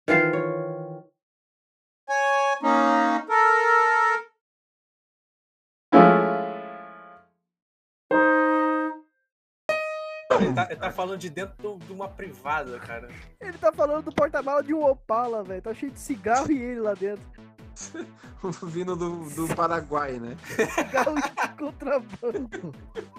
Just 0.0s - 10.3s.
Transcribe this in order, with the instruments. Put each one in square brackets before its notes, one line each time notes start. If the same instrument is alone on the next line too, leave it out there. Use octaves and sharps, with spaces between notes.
[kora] D#3 E3 F4 C5
C#5
[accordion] C#5 G#5
A#3 C#4 D#4
A4 A#4
[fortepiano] F3 G#3 A3 C#4 E4 F4
[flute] D#4 [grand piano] C5
[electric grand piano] D#5